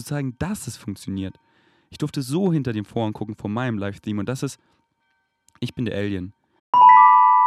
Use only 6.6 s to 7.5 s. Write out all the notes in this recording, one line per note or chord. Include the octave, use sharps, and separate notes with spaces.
B5
A5
B6
D6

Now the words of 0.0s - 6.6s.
zeigen, dass es funktioniert. Ich durfte so hinter dem Vorhang gucken von meinem Live-Theme und das ist, ich bin der Alien.